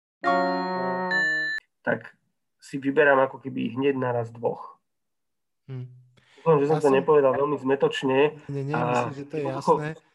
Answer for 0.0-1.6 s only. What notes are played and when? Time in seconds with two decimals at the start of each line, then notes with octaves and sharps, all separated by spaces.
0.24 F#3 C#4 F4 F5 C#6 A#6
0.76 C3
1.11 D#3 A6